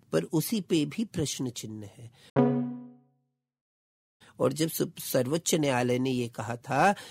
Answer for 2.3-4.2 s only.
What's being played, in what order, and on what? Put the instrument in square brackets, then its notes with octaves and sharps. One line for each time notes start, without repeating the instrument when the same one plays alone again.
[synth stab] C#3 B3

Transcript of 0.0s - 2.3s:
पर उसी पे भी प्रश्न चिन्ह है।